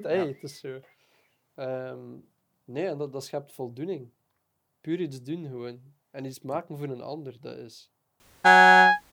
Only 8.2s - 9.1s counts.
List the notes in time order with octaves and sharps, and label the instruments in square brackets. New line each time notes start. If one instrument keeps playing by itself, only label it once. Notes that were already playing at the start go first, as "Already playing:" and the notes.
[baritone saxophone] F#3 [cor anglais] G#5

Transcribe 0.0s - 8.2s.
Hey, het is zo. Um, nee, en dat, dat schept voldoening. Puur iets doen gewoon. En iets maken voor een ander, dat is...